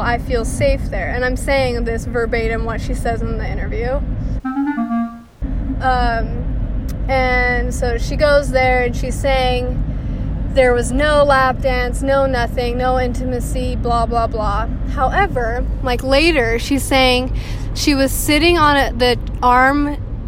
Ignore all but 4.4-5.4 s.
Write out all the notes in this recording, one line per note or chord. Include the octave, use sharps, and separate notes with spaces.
C4
C#4
D4
A#3
A#3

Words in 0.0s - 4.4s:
I feel safe there. And I'm saying this verbatim what she says in the interview.